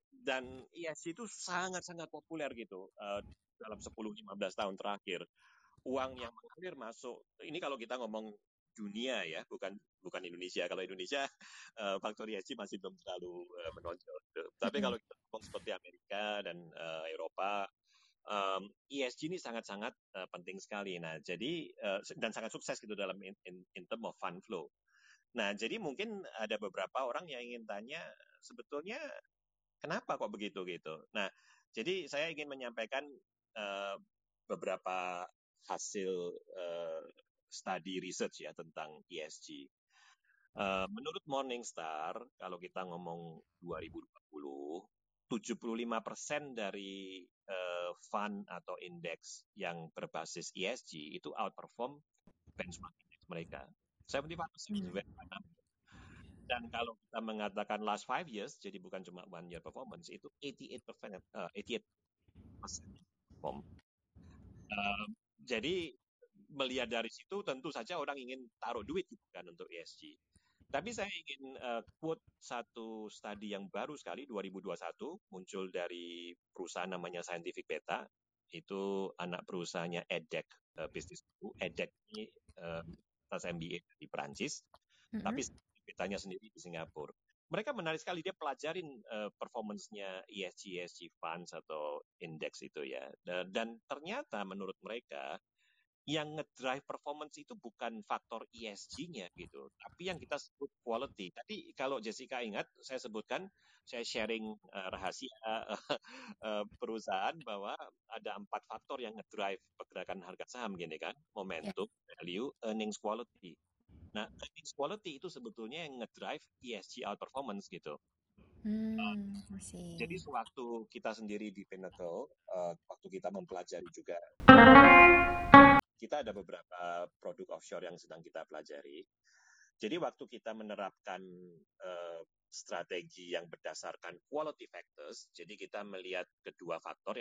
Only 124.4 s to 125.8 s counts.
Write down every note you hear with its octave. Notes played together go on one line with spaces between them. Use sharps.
C4
A#3
C4
C#4
F4
C#4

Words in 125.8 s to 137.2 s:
kita ada beberapa produk offshore yang sedang kita pelajari. Jadi waktu kita menerapkan uh, strategi yang berdasarkan quality factors, jadi kita melihat kedua faktor.